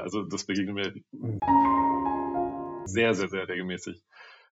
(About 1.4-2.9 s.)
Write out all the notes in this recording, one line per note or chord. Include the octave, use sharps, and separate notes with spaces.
G#5
C#4 A#5
C6
A#5
F4
G#5
F4 F5